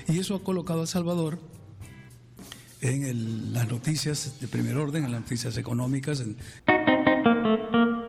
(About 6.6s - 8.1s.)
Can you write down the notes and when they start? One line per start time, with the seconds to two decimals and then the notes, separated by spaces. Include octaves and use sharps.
6.68 D#4 F#4
6.87 C4 D#4
7.07 C4 D#4
7.26 A#3
7.45 A3
7.74 A#3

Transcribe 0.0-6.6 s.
Y eso ha colocado a Salvador en el- las noticias de primer orden, en las noticias económicas, en,